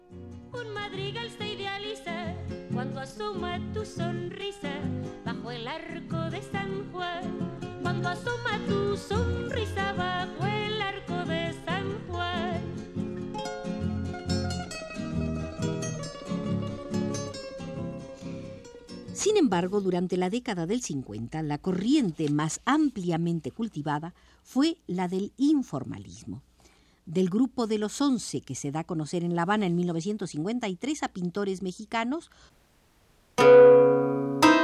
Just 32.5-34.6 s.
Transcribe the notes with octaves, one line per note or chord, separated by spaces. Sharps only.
C#3 B3
D#4 E4 C5 E5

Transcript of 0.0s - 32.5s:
Un madrigal se idealiza cuando tu sonrisa bajo el arco de San Juan. Cuando tu sonrisa bajo el Sin embargo, durante la década del 50, la corriente más ampliamente cultivada fue la del informalismo. Del grupo de los once que se da a conocer en La Habana en 1953 a pintores mexicanos